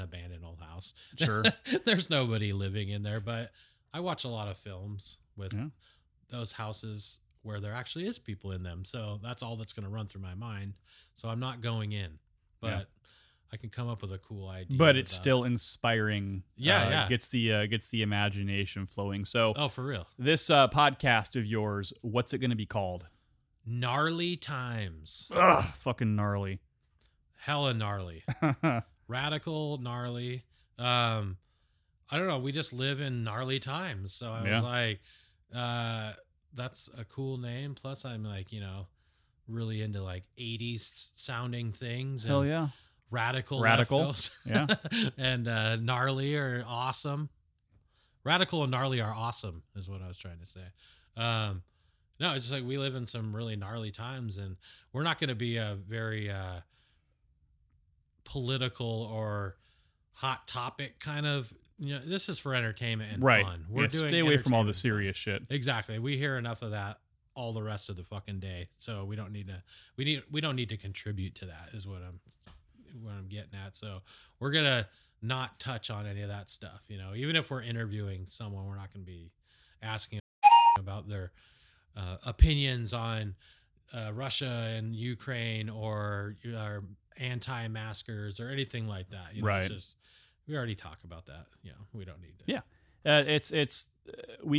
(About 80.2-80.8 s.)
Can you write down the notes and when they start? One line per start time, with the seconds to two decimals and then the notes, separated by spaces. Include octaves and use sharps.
80.43 G#5
80.49 A#5